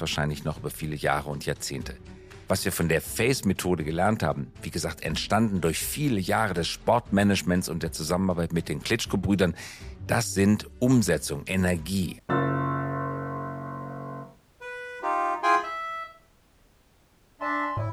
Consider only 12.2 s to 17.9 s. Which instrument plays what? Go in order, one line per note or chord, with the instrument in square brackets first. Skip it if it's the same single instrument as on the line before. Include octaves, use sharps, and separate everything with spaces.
[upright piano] F#1 C#3 F4 F#5 E6 A6
[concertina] B4
D#4 F4 G4
E4 F4 G#4 G5 G#5 C6
E5
[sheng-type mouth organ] D4 E5 A5 [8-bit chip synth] D5 G#5 C6
[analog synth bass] A2 [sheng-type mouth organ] E4